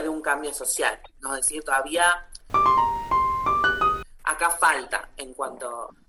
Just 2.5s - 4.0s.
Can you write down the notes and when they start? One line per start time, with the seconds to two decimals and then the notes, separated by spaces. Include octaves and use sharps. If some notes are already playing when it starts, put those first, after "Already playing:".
2.54 D6
2.66 C6
2.77 A#5
3.11 C6
3.46 D6
3.64 F#6
3.81 D#6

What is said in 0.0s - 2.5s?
de un cambio social, ¿no? Es decir, todavía